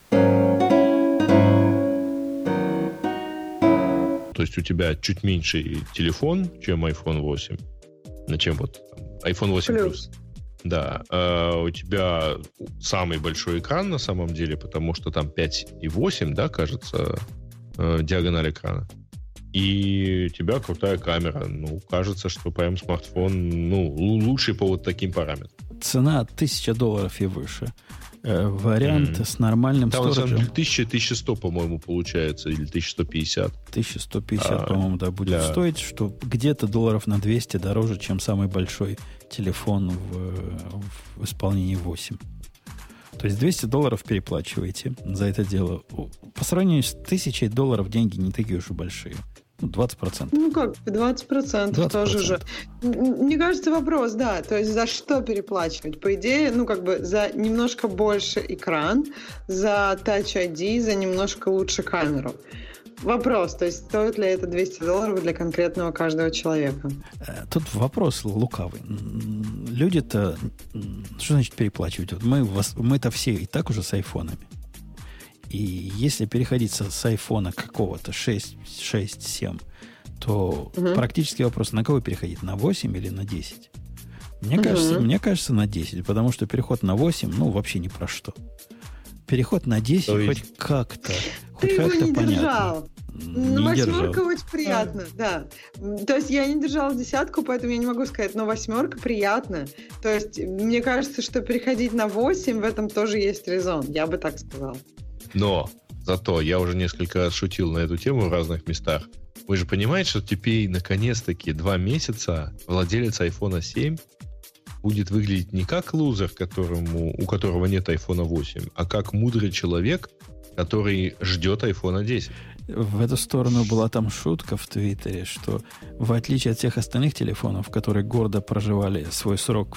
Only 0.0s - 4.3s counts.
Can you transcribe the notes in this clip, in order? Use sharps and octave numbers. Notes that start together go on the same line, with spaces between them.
G#2 F#3 A#3 C#4
F#4
C#4 E4
D#4
G#2 F#3 C#4 E4
E2 D#3 F#3
D#4 F#4
D#2 C#3 F#3 C#4 E4